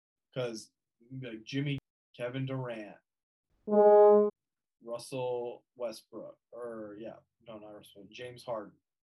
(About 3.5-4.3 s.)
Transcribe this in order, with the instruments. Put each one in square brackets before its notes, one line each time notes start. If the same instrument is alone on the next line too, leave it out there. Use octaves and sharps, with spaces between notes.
[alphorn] G#3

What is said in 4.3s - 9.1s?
Russell Westbrook, or yeah, no, not Russell, James Harden,